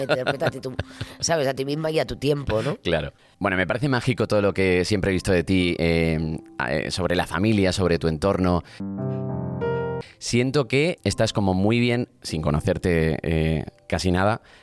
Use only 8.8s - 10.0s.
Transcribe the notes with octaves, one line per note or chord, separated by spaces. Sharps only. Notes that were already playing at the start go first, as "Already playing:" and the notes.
Already playing: G2
C3
F2
C3 A#4